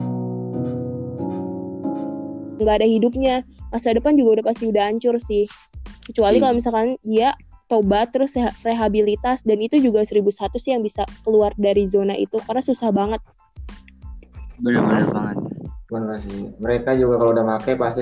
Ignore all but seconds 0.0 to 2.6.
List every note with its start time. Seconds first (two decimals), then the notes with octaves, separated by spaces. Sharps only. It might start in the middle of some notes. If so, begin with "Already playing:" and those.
Already playing: B1 B2 F#3 B3
0.53 F#1 E2 B2 B3 E4
1.18 G#2 F#3 C#4 E4
1.83 G#1 G#2 G#3 C#4 E4